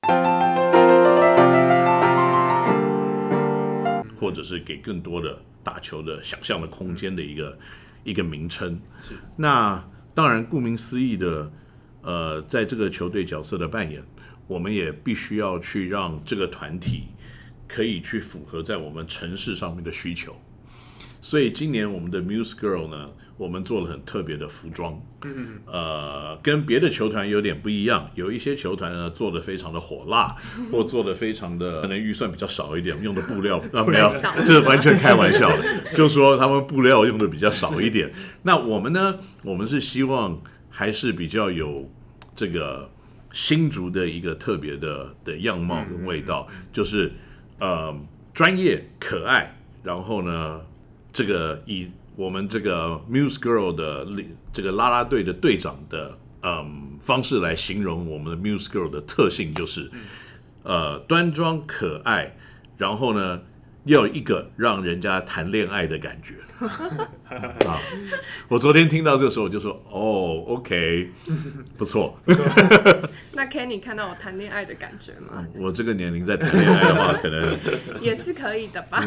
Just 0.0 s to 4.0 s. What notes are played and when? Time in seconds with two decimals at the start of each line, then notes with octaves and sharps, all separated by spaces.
0.03 A5
0.08 F3 C4 F4 G5
0.24 A5
0.41 G5
0.56 C5
0.73 F3 C4 F4 A#4
0.89 C5
1.05 D5
1.17 D5
1.22 E5
1.37 C3 F3 C4 F4 D5
1.53 E5
1.70 F5
1.86 A5
2.01 C3 F3 C4 F4 A#5
2.18 C6
2.33 C6
2.50 A#5
2.66 D3 G3 A#3 A5
3.31 D3 G3 A#3
3.85 F5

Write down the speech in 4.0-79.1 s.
或者是给更多的打球的想象的空间的一个、一个名称。是那当然，顾名思义的，呃，在这个球队角色的扮演，我们也必须要去让这个团体可以去符合在我们城市上面的需求。所以今年我们的 Muse Girl 呢，我们做了很特别的服装，呃，跟别的球团有点不一样。有一些球团呢做的非常的火辣，或做的非常的可能预算比较少一点，用的布料啊 没有，这是完全 开玩笑的，就说他们布料用的比较少一点。那我们呢，我们是希望还是比较有这个新竹的一个特别的的样貌跟味道，就是呃专业可爱，然后呢，这个以我们这个 Muse Girl 的 这个啦啦队的队长的嗯方式来形容我们的 Muse Girl 的特性，就是 呃端庄可爱，然后呢。要有一个让人家谈恋爱的感觉啊！我昨天听到这个时候，我就说：“哦，OK，不错。那 Kenny 看到我谈恋爱的感觉吗？我这个年龄在谈恋爱的话，可能也是可以的吧？